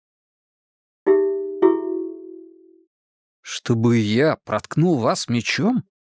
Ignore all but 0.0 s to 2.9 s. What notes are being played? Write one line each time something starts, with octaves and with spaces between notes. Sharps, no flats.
D#4 G4 G#4 E5
E4 F#4 G#4 E5 C#6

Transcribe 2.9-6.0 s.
«Чтобы я проткнул вас мечом?